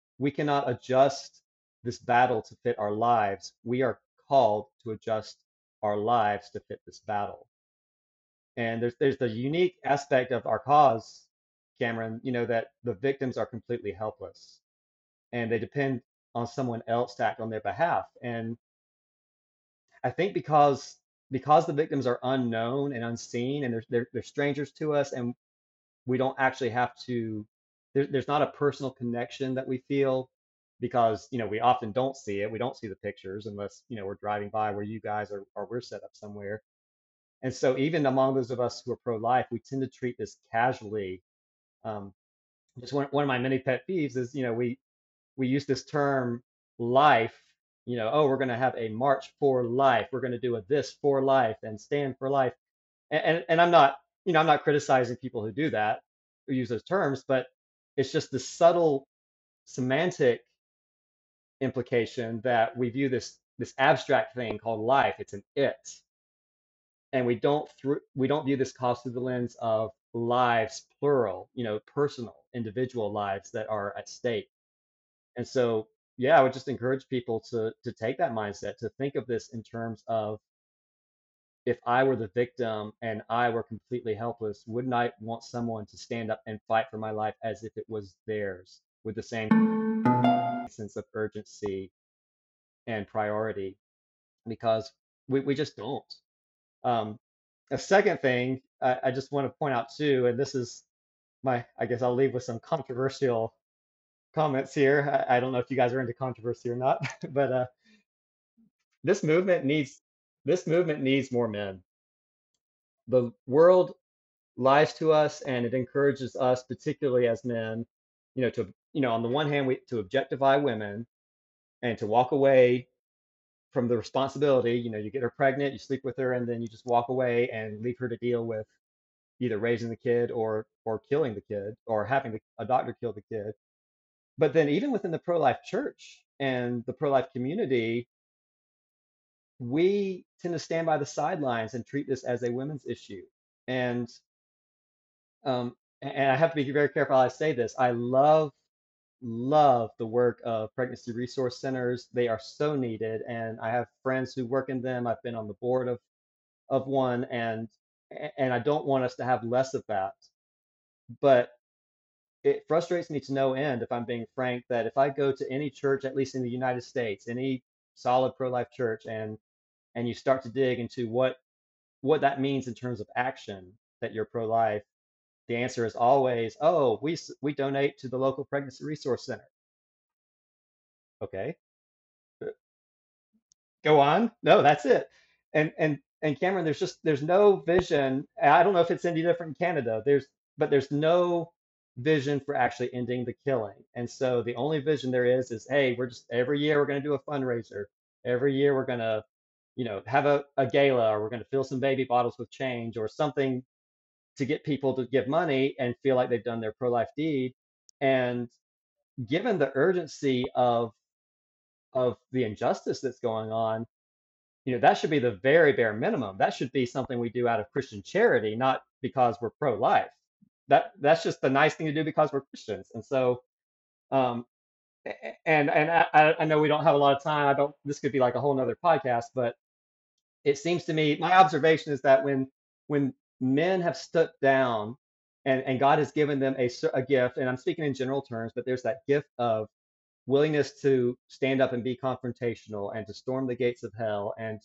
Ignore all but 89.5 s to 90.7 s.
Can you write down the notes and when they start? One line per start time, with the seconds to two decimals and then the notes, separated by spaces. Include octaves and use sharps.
89.51 A3
90.05 B2
90.24 F5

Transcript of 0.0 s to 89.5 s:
we cannot adjust this battle to fit our lives. We are called to adjust our lives to fit this battle. And there's there's the unique aspect of our cause, Cameron, you know, that the victims are completely helpless and they depend on someone else to act on their behalf. And I think because because the victims are unknown and unseen and they're, they're, they're strangers to us and we don't actually have to there, there's not a personal connection that we feel because you know we often don't see it. We don't see the pictures unless you know we're driving by where you guys are or we're set up somewhere. And so even among those of us who are pro-life, we tend to treat this casually. Um, just one one of my many pet peeves is you know we we use this term life. You know, oh, we're going to have a march for life. We're going to do a this for life and stand for life. And, and and I'm not you know I'm not criticizing people who do that who use those terms, but it's just the subtle semantic implication that we view this this abstract thing called life. It's an it, and we don't we don't view this cause through the lens of lives plural, you know, personal, individual lives that are at stake. And so, yeah, I would just encourage people to to take that mindset to think of this in terms of if I were the victim and I were completely helpless, wouldn't I want someone to stand up and fight for my life as if it was theirs with the same